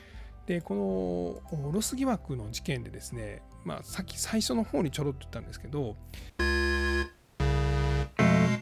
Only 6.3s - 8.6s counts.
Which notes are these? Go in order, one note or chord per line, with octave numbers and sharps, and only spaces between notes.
C#2 F4 G#6
C2 C#3
F2 B2 G#3 A3 C7